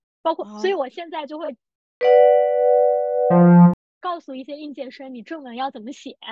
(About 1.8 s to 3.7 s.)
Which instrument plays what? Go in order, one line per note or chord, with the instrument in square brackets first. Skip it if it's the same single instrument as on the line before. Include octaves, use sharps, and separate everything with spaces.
[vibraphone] B4 D5 F#5
[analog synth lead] F3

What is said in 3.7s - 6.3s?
告诉一些应届生你正文要怎么写。